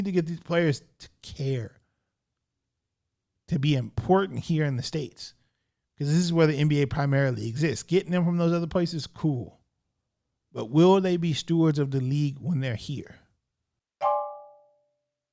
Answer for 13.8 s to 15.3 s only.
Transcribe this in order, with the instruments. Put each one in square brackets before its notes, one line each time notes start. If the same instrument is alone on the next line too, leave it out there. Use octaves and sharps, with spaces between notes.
[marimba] D5 E5 G5 G#5 C6 D6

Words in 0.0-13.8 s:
to get these players to care, to be important here in the states, because this is where the NBA primarily exists. Getting them from those other places, cool, but will they be stewards of the league when they're here,